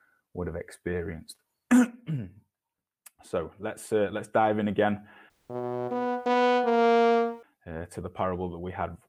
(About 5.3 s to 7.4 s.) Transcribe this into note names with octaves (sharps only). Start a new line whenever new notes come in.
B2
B3
B3
A#3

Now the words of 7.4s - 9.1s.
uh, to the parable that we had